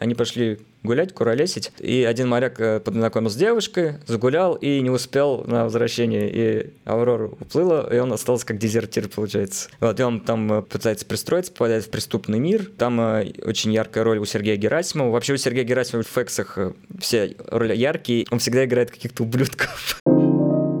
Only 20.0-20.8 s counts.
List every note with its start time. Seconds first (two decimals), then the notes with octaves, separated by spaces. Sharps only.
20.06 D3 F3 C4 D#4 C5
20.39 D5
20.50 D#5